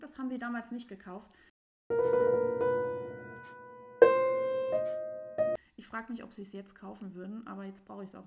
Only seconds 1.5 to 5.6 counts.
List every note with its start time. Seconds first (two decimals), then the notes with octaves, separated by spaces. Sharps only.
1.90 A#4
1.99 B4
2.05 A#4
2.13 B4
2.20 A#4
2.27 B4
2.33 A#4
2.61 B4
4.02 C5
4.72 D#5
5.38 D#5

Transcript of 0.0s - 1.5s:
Das haben sie damals nicht gekauft.